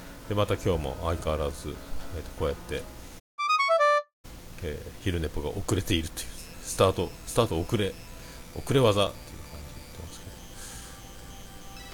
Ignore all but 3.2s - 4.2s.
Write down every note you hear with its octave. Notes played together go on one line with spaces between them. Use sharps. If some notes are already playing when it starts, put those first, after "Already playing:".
D6
D#6
C#6
E5
D5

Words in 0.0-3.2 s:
でまた今日も相変わらず、えーと、こうやって、